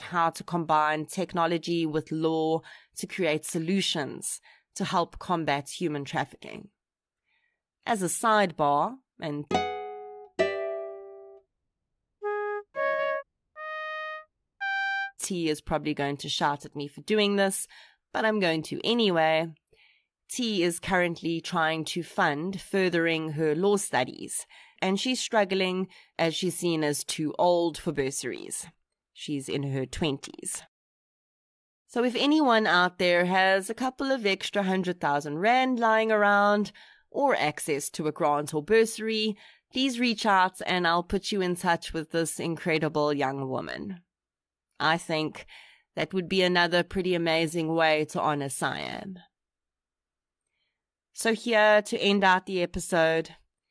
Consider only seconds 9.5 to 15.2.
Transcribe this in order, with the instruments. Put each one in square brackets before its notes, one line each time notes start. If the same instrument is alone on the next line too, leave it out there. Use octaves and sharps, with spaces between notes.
[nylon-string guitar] G#4 F#5
G4 D5 E5
[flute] G#4
[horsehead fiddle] C#5 [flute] D#5
[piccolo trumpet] D#5
G5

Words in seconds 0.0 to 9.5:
how to combine technology with law to create solutions to help combat human trafficking. As a sidebar, and